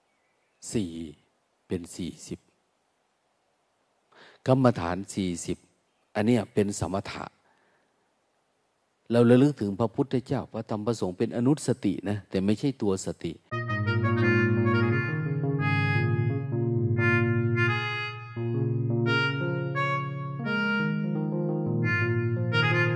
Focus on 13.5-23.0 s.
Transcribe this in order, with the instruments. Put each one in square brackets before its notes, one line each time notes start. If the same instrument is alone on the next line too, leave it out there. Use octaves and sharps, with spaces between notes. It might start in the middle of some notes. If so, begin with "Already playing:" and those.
[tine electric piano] A#2 [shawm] D#5
[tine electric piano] G#2 [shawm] D#5
[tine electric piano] A#2 [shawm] A#4
[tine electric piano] A#2 [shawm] C#5
[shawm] D#4
[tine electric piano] G#2 [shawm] F4
[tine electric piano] A#2
[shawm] C#5
A#4
G#4
[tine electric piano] C#3 [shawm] F4
[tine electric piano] D#3
C#3
C#3
[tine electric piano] G#2 [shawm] G#4
[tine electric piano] A#2
C#3
A#2
G#2
[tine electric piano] A#2 [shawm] F4
[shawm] F4
G#4
[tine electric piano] A#2
C#3
A#2
[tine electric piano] C#3 [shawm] A#4
[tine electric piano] F3
[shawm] C#5
[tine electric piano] A#3
[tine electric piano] G#3 [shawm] A#4
[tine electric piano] D#3
F3
D#3
F3
D#3
A#2
[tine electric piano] G#2 [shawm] F4
[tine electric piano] A#2
F3
[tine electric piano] D#3 [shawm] A#4
[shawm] G#4
[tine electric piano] F3
[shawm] F4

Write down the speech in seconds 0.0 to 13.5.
สี่เป็นสี่สิบกรรมฐานสี่สิบอันนี้เป็นสมถะเราระลึกถึงพระพุทธเจ้าพระธรรมพระสงฆ์เป็นอนุสตินะ แต่ไม่ใช่ตัวสติ